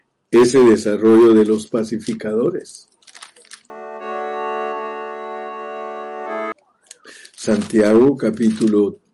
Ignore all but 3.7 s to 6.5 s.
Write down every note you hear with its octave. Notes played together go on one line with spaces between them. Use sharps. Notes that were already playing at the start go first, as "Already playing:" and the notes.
Already playing: A3 D4 F#4
A3 D4 F#4 C#5
A3 D4 F#4
A3 D4 F#4
A3 E4 G#4 A4